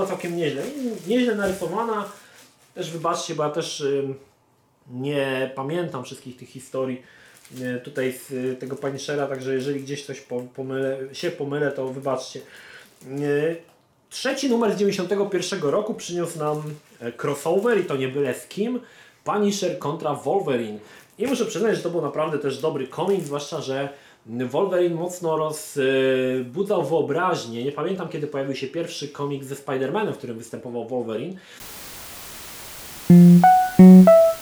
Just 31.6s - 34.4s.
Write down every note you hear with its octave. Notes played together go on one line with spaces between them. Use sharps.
F3
F#5
F#3
E5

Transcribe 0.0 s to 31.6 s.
całkiem nieźle. Nieźle narysowana. Też wybaczcie, bo ja też yy, nie pamiętam wszystkich tych historii e, tutaj z e, tego Punishera, także jeżeli gdzieś coś po- pomylę, się pomylę, to wybaczcie. E, Trzeci numer z 91 roku przyniósł nam e, crossover i to nie byle z kim. Punisher kontra Wolverine. I muszę przyznać, że to był naprawdę też dobry komik, zwłaszcza, że Wolverine mocno rozbudzał wyobraźnię. Nie pamiętam kiedy pojawił się pierwszy komik ze Spider-Manem, w którym występował Wolverine,